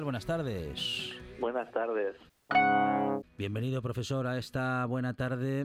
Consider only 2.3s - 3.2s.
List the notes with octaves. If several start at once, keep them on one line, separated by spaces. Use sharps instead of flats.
G#2 C#3 F#5 F#6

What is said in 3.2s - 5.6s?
Bienvenido, profesor, a esta buena tarde.